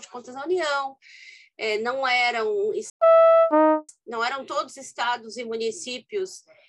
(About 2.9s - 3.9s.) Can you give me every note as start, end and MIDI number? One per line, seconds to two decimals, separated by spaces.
3.02 3.45 76
3.51 3.76 63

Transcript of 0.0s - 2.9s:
de Contas da União, é, não, eram,